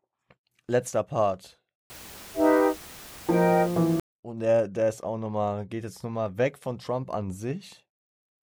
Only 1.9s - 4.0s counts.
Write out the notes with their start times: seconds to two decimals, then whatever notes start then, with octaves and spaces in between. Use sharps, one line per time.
2.35 D#4 G4 B4 E5
3.29 F3 A#4 D#5 G5
3.76 E3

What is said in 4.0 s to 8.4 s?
Und der, der ist auch nochmal, geht jetzt nochmal weg von Trump an sich,